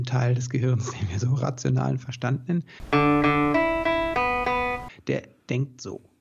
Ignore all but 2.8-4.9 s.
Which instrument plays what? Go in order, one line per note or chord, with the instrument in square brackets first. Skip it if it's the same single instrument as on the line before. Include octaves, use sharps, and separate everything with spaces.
[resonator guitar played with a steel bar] D3
D3
E4
E4
B3
B3